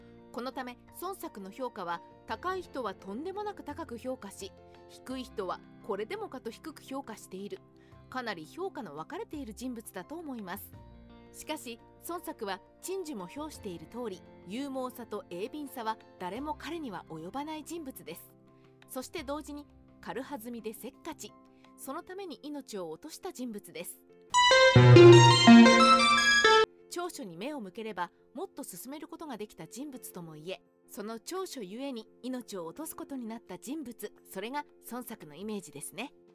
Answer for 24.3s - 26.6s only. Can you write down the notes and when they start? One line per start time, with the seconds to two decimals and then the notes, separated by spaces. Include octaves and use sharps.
24.34 B5
24.51 C5
24.76 B2
24.96 F4
25.12 A#5
25.31 C6
25.47 A#3
25.65 C5
25.80 E6
25.99 D6
26.17 G#6
26.44 A4